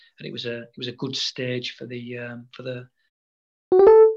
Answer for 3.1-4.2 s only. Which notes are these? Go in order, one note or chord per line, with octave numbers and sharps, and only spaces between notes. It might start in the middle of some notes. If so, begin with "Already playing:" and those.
F#4
G4
A4